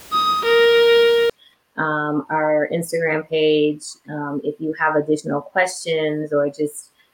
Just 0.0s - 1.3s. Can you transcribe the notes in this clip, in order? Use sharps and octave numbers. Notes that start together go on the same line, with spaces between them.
D#6
A#4